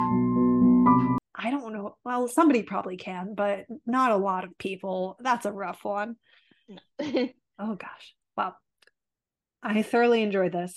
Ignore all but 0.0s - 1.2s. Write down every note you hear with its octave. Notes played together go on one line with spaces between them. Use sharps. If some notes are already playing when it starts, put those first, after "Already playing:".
Already playing: B1 A5 C6
B1
B2
B1
C3 B5 D6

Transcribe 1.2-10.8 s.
I don't know. Well, somebody probably can, but not a lot of people. That's a rough one. No. oh gosh. Well, I thoroughly enjoyed this.